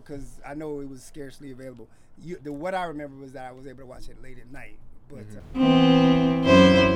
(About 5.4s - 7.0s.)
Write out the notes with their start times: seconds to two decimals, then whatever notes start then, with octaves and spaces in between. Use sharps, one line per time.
5.57 E3 B3 C4
6.45 F#2 E4 C5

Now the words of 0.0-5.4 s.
Because I know it was scarcely available. You, the what I remember was that I was able to watch it late at night. But Mm-hmm.